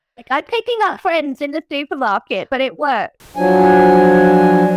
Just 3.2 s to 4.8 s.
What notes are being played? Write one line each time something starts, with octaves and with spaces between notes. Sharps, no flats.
F3 F#3 D4 G#5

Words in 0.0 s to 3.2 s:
Like I'm picking up friends in the supermarket, but it worked.